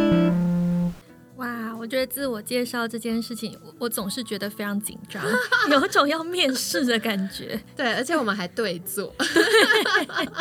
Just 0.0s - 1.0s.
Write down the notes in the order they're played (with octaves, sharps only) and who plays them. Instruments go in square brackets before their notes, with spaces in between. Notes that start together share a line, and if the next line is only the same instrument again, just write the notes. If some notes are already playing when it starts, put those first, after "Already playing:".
Already playing: [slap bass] G#3 [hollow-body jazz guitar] D4 E4
[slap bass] F3